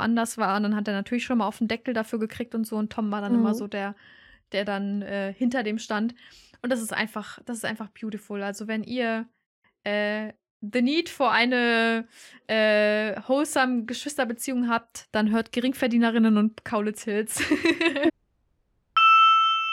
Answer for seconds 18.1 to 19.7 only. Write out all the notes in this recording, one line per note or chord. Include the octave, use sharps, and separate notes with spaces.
E6 E7